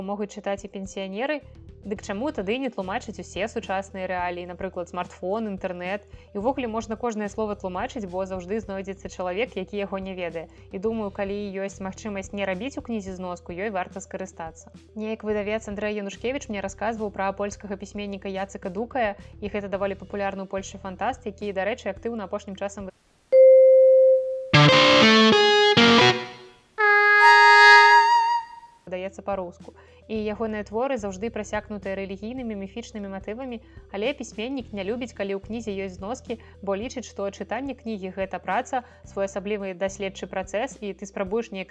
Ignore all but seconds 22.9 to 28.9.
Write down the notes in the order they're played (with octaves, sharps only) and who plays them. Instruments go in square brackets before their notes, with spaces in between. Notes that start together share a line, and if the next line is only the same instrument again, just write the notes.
[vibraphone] C5
[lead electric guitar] D3
D4 C5
A3
G#4
F#2 A#3
F#4 B4
[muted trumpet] G#4
[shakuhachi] A#5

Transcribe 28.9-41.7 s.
выдаецца па-руску. І ягоныя творы заўжды прасякнутыя рэлігійнымі міфічнымі матывамі, але пісьменнік не любіць, калі ў кнізе ёсць зноскі, бо лічыць, што чытанне напісанне кнігі. Гэта праца своеасаблівы даследчы працэс і ты спрабуеш неяк